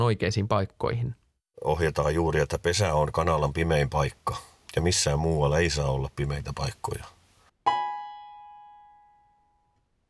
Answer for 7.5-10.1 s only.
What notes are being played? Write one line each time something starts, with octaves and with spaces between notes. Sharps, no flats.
G#5 B5